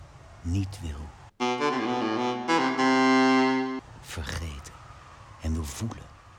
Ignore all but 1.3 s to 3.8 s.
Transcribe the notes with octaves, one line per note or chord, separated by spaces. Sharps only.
B2
D3
C3
A2
B2
A2
B2
E3
C3
C3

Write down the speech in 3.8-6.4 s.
vergeten. En wil voelen.